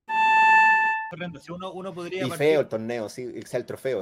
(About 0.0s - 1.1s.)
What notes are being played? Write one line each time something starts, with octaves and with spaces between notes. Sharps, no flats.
A5